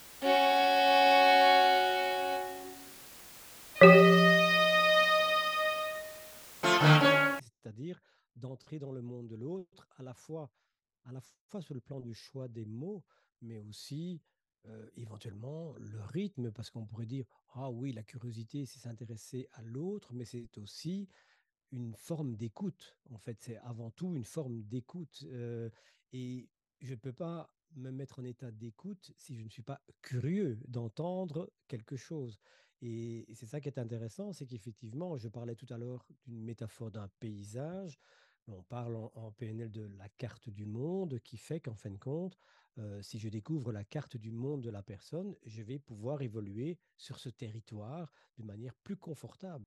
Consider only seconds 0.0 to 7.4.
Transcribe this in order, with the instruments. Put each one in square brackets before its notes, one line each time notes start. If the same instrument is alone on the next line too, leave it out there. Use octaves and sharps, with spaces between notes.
[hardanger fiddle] C#4 F#4
[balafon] F3 G4 [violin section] D#5
[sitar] F3 A3 F4
D3 D#3 A#3
C#4 C#5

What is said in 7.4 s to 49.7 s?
c'est-à-dire d'entrer dans le monde de l'autre, à la fois, à la fois sur le plan du choix des mots, mais aussi éventuellement le rythme, parce qu'on pourrait dire, ah oui, la curiosité, c'est s'intéresser à l'autre, mais c'est aussi une forme d'écoute. En fait, c'est avant tout une forme d'écoute. et je ne peux pas me mettre en état d'écoute si je ne suis pas curieux d'entendre quelque chose. Et, c'est ça qui est intéressant, c'est qu'effectivement, je parlais tout à l'heure d'une métaphore d'un paysage. On parle en, PNL de la carte du monde qui fait qu'en fin de compte, euh, si je découvre la carte du monde de la personne, je vais pouvoir évoluer sur ce territoire de manière plus confortable.